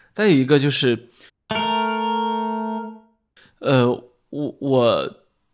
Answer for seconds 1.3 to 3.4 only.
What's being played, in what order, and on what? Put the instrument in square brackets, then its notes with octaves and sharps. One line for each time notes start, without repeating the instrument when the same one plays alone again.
[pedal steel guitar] A3 A#4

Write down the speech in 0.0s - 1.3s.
再有一个就是，